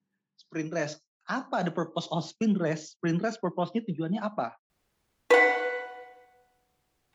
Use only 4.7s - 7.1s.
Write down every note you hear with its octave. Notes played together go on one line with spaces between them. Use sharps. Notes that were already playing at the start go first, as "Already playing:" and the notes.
B4 F#5